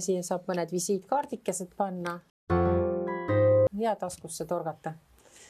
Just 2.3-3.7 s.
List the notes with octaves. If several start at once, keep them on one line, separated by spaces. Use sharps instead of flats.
F2 F4 A4 F#5 C#6 D6
G3
B5 G#6
G#2 D#4 G4 C5 A#6 B6